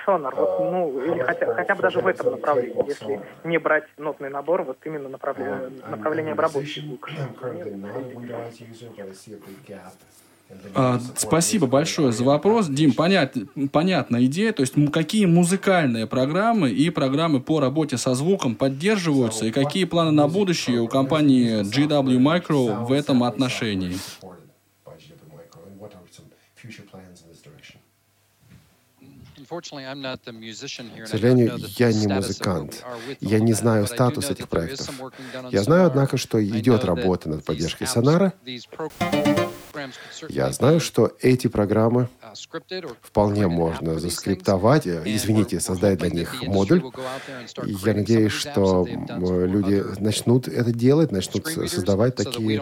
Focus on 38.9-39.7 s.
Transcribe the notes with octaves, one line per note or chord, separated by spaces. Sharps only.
F3 F4
D3 D4
D3 D4
F3 F4